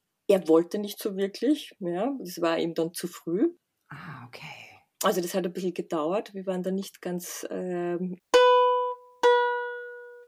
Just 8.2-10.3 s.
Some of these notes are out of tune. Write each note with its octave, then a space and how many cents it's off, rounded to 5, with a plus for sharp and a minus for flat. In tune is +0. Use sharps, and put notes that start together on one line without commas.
B4 +10
B4 -30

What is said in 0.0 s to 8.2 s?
Er wollte nicht so wirklich, ja, das war ihm dann zu früh. Ah, okay. Also das hat ein bisschen gedauert, wir waren da nicht ganz äh,